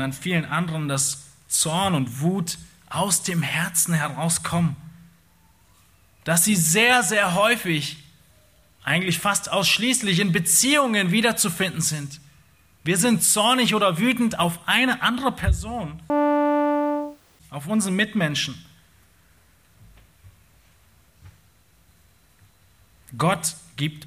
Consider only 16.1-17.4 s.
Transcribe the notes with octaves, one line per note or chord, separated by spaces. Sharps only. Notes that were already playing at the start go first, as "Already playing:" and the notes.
Already playing: D4